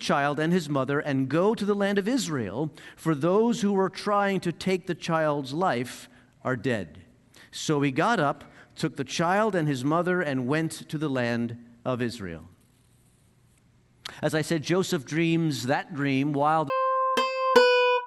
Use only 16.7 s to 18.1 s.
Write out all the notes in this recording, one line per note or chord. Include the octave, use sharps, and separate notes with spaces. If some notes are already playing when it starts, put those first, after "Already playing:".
Already playing: C5
C5
B4